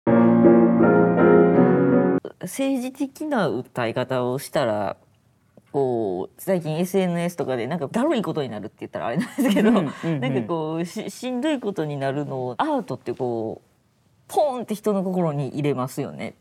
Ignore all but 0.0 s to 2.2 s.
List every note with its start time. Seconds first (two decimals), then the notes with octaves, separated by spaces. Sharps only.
0.07 A#2 F3 A#3 C#4
0.43 A#2 F3 A#3 C#4
0.80 F3 G#3 C4 F4 A#4
1.17 F3 G#3 C4 F4 A#4
1.54 C#3 F#3 B3
1.90 C#3 F#3 B3